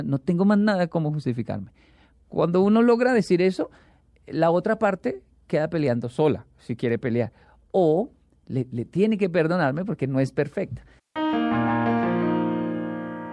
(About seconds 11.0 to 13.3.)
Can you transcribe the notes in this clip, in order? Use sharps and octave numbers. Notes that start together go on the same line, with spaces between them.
D#4
A#3
A#2
A#2
A#3
F3
D#4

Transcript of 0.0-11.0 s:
No tengo más nada como justificarme. Cuando uno logra decir eso, la otra parte queda peleando sola, si quiere pelear. O le, le tiene que perdonarme porque no es perfecta.